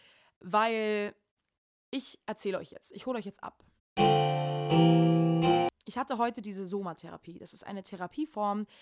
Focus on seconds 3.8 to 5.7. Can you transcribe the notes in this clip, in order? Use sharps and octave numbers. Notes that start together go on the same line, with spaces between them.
D3 F3 A3 C4 G5
C3 E3 A#3
A#2 F3 C4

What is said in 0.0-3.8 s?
Weil ich erzähle euch jetzt, ich hole euch jetzt ab.